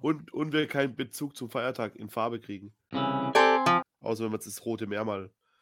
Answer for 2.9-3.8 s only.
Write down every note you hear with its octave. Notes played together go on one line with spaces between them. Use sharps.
C2 C#3 E3
C4 G4 A4 C5 D5 G#5
F3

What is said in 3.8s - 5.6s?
Außer wenn man das Rote Meer mal